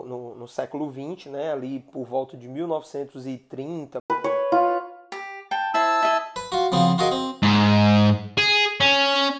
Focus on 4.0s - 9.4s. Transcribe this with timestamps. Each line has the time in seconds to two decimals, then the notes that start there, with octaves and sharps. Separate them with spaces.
4.10 B4
4.24 C#5
4.52 F4
5.12 G4
5.51 G5 A5
5.74 E4 C5 A5 E6
6.02 E4 D#5
6.36 B4
6.52 F4 F#4
6.72 C#3 F3 B3 C4
6.98 F4 F#4 G#4 A#4 D#5
7.12 C4
7.43 G#2
8.38 G#4
8.80 C#4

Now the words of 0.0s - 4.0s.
no, no século XX, né, ali por volta de 1930